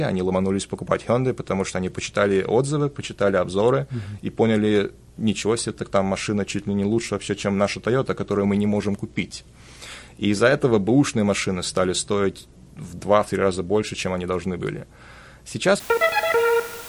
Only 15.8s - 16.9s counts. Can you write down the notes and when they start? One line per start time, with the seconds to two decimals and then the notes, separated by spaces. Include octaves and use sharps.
15.90 A#4
16.01 E5
16.12 G#5
16.23 E5
16.34 A#4